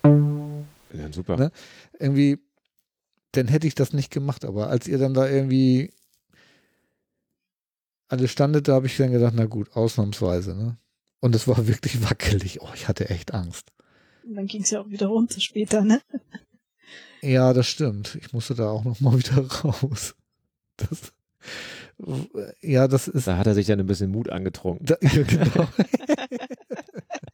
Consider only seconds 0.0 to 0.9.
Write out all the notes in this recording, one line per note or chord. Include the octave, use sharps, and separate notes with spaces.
D3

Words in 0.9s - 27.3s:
Ja, super. Ne? Irgendwie, dann hätte ich das nicht gemacht. Aber als ihr dann da irgendwie alle standet, da habe ich dann gedacht, na gut, ausnahmsweise. Ne? Und es war wirklich wackelig. Oh, ich hatte echt Angst. Und dann ging es ja auch wieder runter später, ne? Ja, das stimmt. Ich musste da auch noch mal wieder raus. Das, ja, das ist. Da hat er sich dann ein bisschen Mut angetrunken. Da, ja, genau.